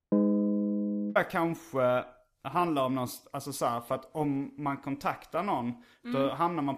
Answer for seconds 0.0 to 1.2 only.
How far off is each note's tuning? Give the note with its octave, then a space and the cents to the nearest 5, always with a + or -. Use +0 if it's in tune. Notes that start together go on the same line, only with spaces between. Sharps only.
G#3 -10 D#4 +0 B4 +45